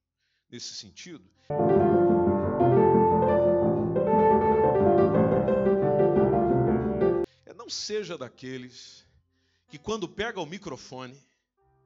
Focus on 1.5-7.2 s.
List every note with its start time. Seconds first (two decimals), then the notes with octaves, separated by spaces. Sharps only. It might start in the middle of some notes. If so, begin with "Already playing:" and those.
Already playing: D3
1.58 A1 F4
1.69 G4
1.76 G2 F4
1.92 F3
2.09 F2
2.26 G2
2.43 G1
2.60 C3 F4
2.72 G4
2.77 F2 A4
2.94 F2 A4
3.11 F1
3.22 C5
3.28 F3 D5
3.45 F3
3.62 A1
3.78 A1
3.96 G3 C5
4.07 A4
4.13 F2
4.19 A4
4.30 D2 G4
4.41 A4
4.46 D2
4.52 A4
4.63 D3 C5
4.75 G4
4.80 G2
4.86 F4
4.97 A1 G4
5.14 A1 C5
5.31 C2 C5
5.48 G3 C5
5.65 G3 G4
5.82 D3
5.99 F3 G4
6.16 C2 G4
6.33 D2 F4
6.50 C3
6.67 D2
6.84 G3
7.00 F3 G4